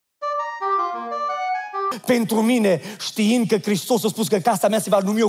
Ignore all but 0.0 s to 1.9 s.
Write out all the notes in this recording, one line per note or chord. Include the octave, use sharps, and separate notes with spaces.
D5
A#5
G4
F4
A#3
D5
F#5
G#5
G4